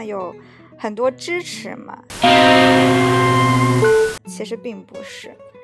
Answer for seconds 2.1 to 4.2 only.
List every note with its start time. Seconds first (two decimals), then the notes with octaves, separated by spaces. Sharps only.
2.24 B2 C4 D#4 F5
2.96 C6
3.82 A4 F#6